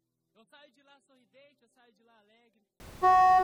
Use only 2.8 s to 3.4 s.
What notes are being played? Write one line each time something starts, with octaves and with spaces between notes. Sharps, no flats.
F#4